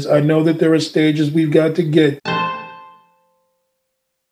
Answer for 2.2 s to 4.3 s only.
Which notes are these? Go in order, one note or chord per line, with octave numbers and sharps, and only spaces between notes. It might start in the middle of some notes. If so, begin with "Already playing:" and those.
C5 A5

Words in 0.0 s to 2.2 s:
I know that there are stages we've got to get